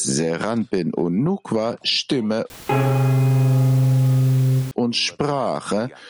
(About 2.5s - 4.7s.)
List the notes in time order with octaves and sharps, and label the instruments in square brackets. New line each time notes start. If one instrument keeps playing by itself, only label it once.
[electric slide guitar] C3 G#4